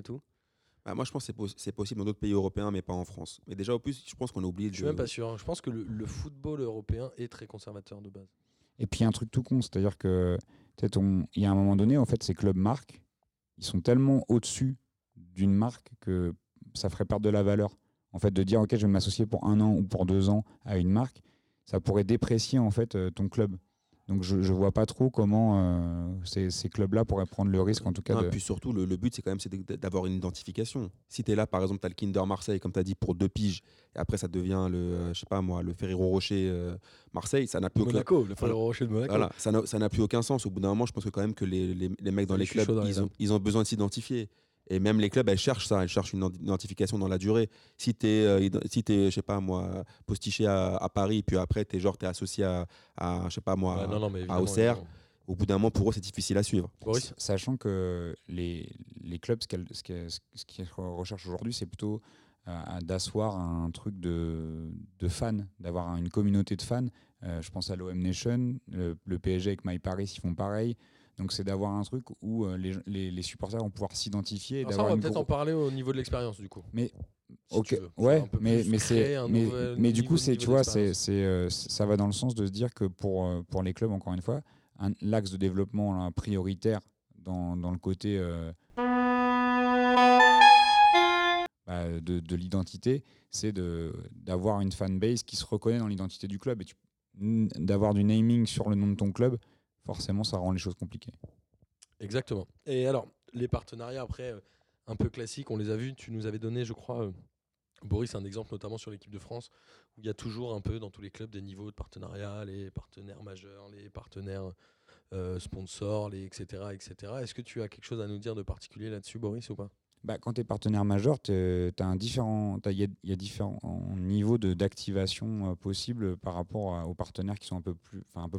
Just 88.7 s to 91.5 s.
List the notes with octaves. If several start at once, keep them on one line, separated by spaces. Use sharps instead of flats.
B3
B3
A5
G#5
F4